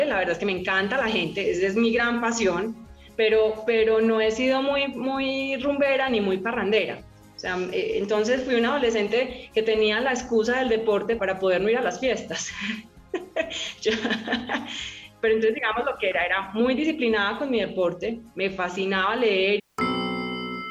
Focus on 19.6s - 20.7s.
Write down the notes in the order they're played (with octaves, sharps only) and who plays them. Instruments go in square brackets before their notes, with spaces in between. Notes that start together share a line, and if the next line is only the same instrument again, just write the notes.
[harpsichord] B1 [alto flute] C4 [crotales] E6 C7